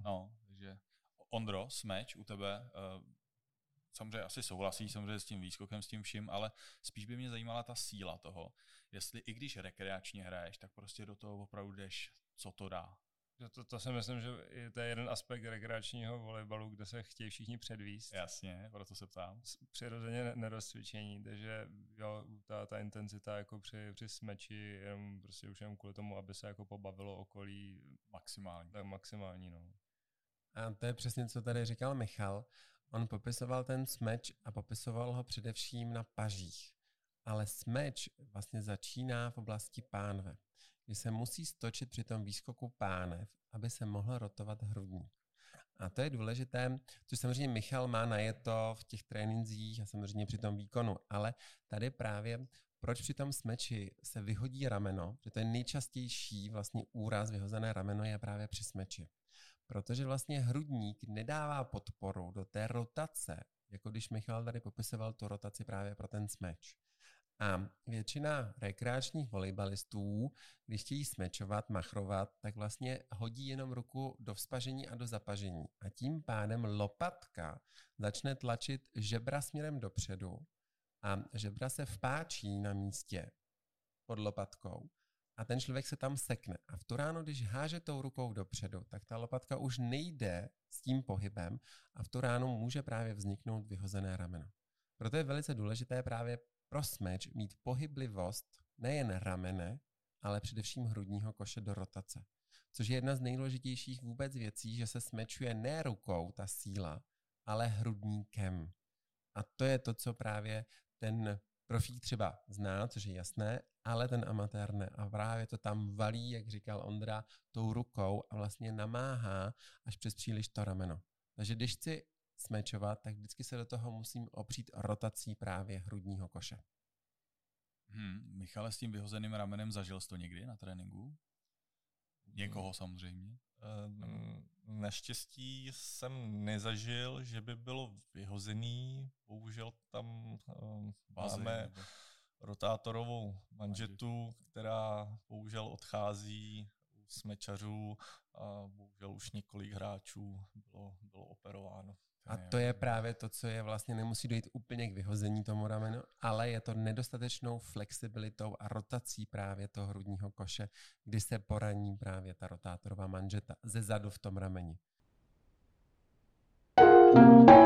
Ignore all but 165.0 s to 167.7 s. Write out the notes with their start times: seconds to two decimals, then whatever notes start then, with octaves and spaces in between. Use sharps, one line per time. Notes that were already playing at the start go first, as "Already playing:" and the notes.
166.78 F4 G#4 A#4 F#5
167.13 C3 A#3
167.48 E4 C#5 G5 G#5